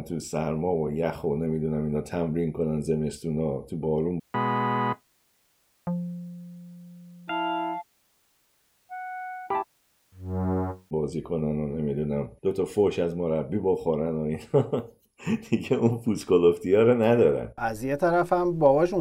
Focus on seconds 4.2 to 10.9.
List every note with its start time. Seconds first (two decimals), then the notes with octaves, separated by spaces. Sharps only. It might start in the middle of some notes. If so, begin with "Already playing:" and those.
4.34 B2 G#3 B5
5.87 F3
7.29 E4 F5 A5
8.91 F#5
9.50 E4 G4 G#5 A5 B5
10.14 F#2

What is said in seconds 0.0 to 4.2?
تو سرما و یخ و نمی‌دونم اینا تمرین کنن زمستونا تو بارون